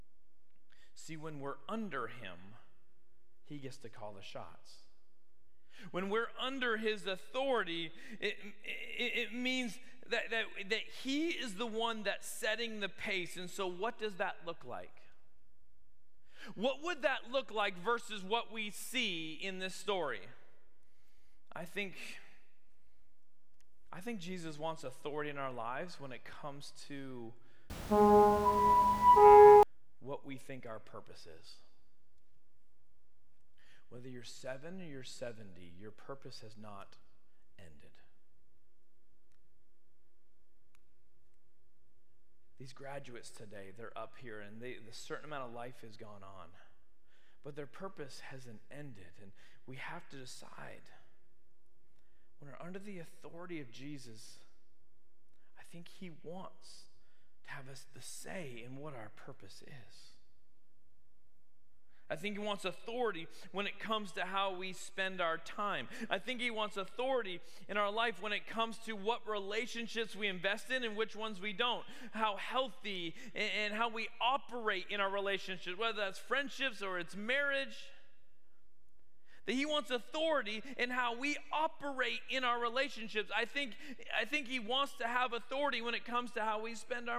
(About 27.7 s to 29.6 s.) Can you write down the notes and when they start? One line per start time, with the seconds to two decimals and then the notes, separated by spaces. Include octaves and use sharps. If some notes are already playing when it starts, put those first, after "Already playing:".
27.91 G#3
28.46 B5
29.16 G#4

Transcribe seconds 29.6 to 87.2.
what we think our purpose is. Whether you're 7 or you're 70, your purpose has not ended. These graduates today, they're up here and they, a certain amount of life has gone on but their purpose hasn't ended. And we have to decide when we're under the authority of Jesus, I think He wants to have us the say in what our purpose is. I think he wants authority when it comes to how we spend our time. I think he wants authority in our life when it comes to what relationships we invest in and which ones we don't. How healthy and how we operate in our relationships, whether that's friendships or it's marriage. That he wants authority in how we operate in our relationships. I think, I think he wants to have authority when it comes to how we spend our